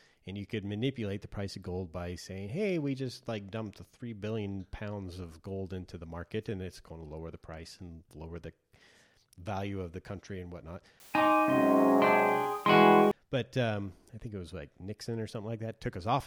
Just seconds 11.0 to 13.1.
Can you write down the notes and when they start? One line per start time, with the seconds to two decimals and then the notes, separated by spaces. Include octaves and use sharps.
11.15 D#4 G#5 C6 D6
11.48 C3 F#3 G#3 C#4 D#5 C6
12.02 D4 G#4 G5 C6
12.66 E3 G3 G#3 D4 F#4 F#5 G#5 C6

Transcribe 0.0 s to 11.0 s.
And you could manipulate the price of gold by saying, "Hey, we just like dumped three billion pounds of gold into the market, and it's going to lower the price and lower the value of the country and whatnot."